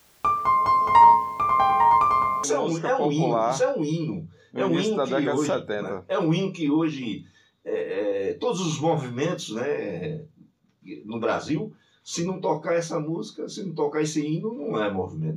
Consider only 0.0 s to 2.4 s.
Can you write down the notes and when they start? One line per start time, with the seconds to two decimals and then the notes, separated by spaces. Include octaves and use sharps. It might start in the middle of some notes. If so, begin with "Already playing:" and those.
0.25 D6
0.45 C6
0.66 C6
0.87 C6
0.95 A#5
1.02 C6
1.40 D6
1.49 C6
1.60 G5
1.70 C6
1.80 A#5
1.91 C6
2.01 D6
2.11 C6
2.22 C6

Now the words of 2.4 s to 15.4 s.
de é Música é um, Popular. isso é um hino. É um hino da década hoje, de 70. Né, é um hino que hoje é, é, todos os movimentos né, no Brasil, se não tocar essa música, se não tocar esse hino, não é movimento,